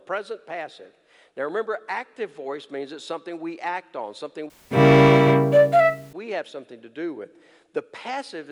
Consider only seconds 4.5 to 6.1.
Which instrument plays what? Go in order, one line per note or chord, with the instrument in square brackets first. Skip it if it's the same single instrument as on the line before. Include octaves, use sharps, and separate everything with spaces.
[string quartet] C#3 G3 A#3 E4
[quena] D5
F5
E5